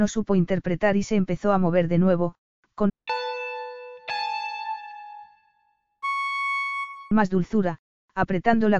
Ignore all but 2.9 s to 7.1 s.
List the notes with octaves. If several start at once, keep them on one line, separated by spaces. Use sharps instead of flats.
B4 A5
G#5 A5
C#6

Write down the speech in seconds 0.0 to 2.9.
no supo interpretar y se empezó a mover de nuevo, con